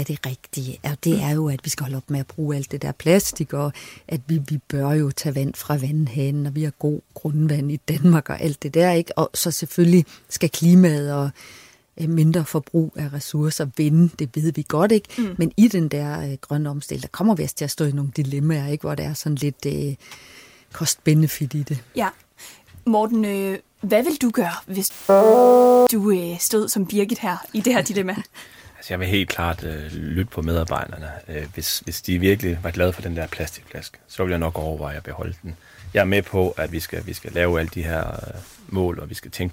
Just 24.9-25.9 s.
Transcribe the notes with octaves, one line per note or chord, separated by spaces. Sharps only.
G3
A3
B3